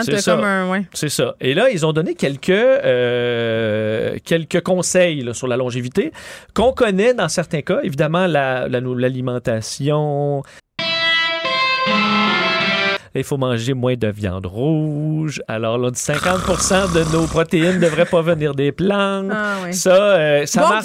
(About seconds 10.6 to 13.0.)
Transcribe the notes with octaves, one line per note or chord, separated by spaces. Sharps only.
E4
C5
G#3 E5
F#3 F4
E4
G3 G4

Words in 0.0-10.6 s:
c'est ça. comme un. Ouais. C'est ça. Et là, ils ont donné quelques, euh, quelques conseils là, sur la longévité qu'on connaît dans certains cas. Évidemment, la- la- l'alimentation,